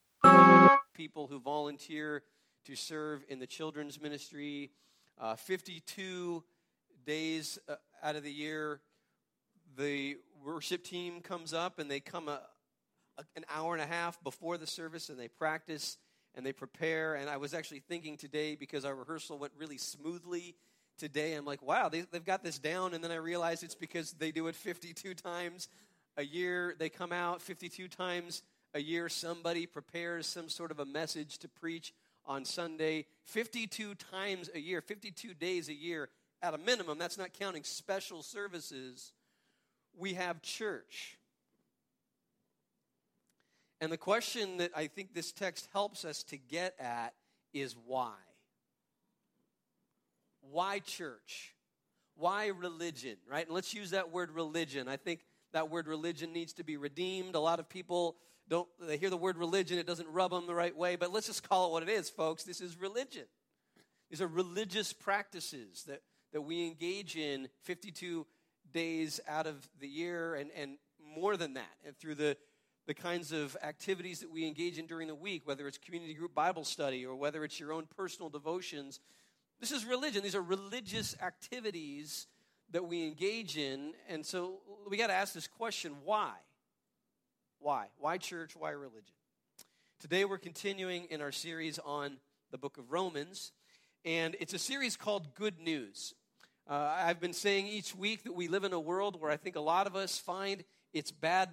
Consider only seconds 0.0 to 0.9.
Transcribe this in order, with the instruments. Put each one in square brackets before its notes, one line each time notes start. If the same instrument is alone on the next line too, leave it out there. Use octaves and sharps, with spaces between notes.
[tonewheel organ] F3 G3 C4 [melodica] C#4 C#5 [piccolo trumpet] C#6 [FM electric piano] E6